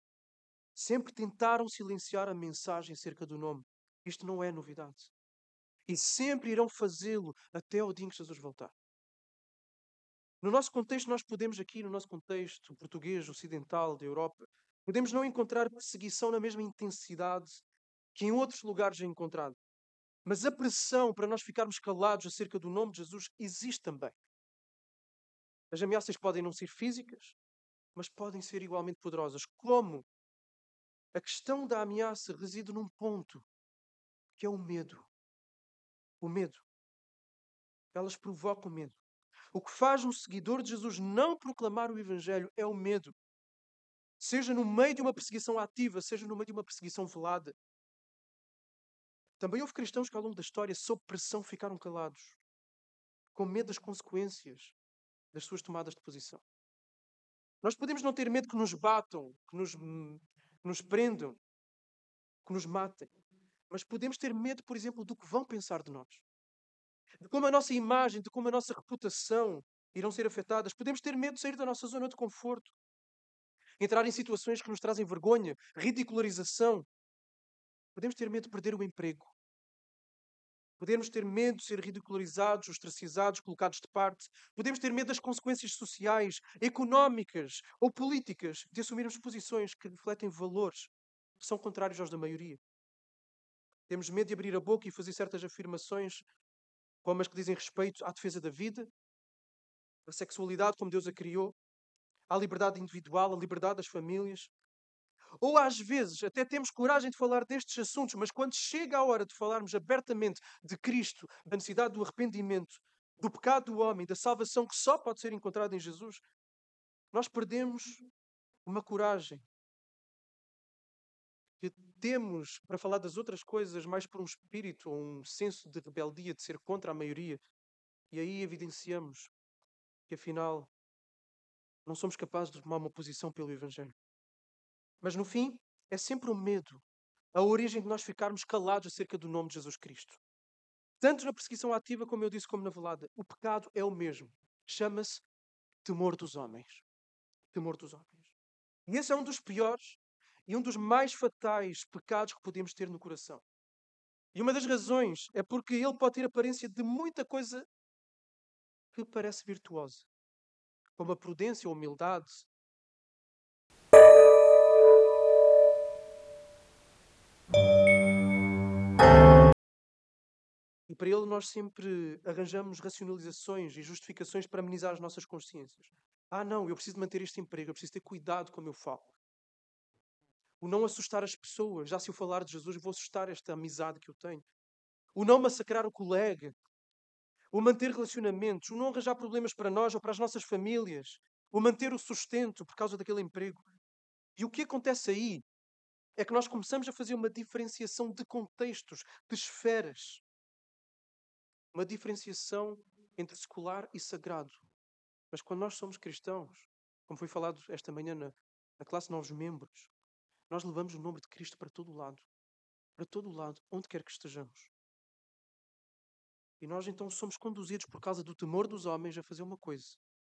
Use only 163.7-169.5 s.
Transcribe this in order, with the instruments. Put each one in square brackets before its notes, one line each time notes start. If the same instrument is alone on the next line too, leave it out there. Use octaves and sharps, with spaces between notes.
[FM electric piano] A4 D5 D#5 B5
[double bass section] G2 [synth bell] D5
[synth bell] C#7
[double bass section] C#2 D#3 C#4 [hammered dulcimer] C3 A3 B3 [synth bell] C5 G#5